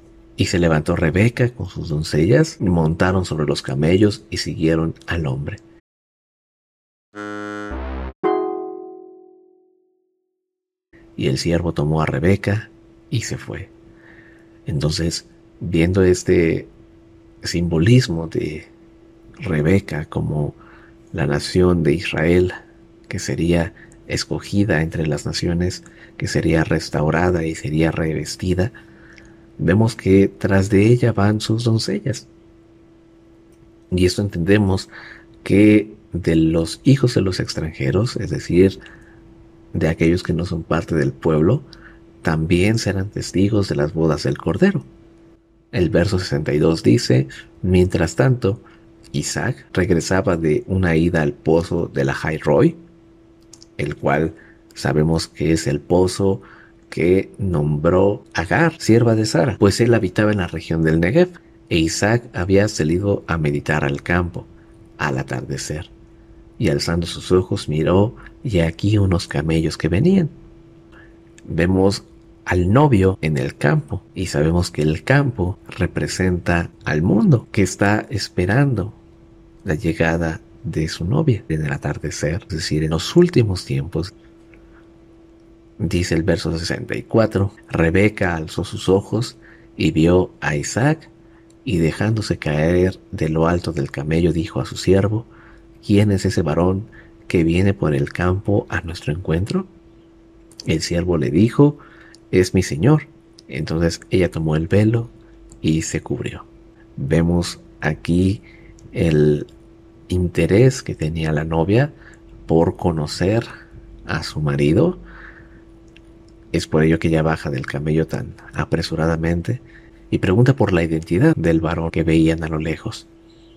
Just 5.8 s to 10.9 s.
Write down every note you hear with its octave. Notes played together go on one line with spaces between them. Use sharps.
G#2
C2
E4 F#4 G#4 C6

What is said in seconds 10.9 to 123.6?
Y el siervo tomó a Rebeca y se fue. Entonces, viendo este simbolismo de Rebeca como la nación de Israel que sería escogida entre las naciones, que sería restaurada y sería revestida, vemos que tras de ella van sus doncellas. Y esto entendemos que de los hijos de los extranjeros, es decir, de aquellos que no son parte del pueblo, también serán testigos de las bodas del Cordero. El verso 62 dice, mientras tanto, Isaac regresaba de una ida al pozo de la Roy, el cual sabemos que es el pozo que nombró Agar, sierva de Sara, pues él habitaba en la región del Negev, e Isaac había salido a meditar al campo al atardecer, y alzando sus ojos miró y aquí unos camellos que venían. Vemos al novio en el campo y sabemos que el campo representa al mundo que está esperando la llegada de su novia en el atardecer, es decir, en los últimos tiempos. Dice el verso 64, Rebeca alzó sus ojos y vio a Isaac y dejándose caer de lo alto del camello dijo a su siervo, ¿quién es ese varón que viene por el campo a nuestro encuentro? El siervo le dijo, es mi señor. Entonces ella tomó el velo y se cubrió. Vemos aquí el interés que tenía la novia por conocer a su marido. Es por ello que ella baja del camello tan apresuradamente y pregunta por la identidad del varón que veían a lo lejos.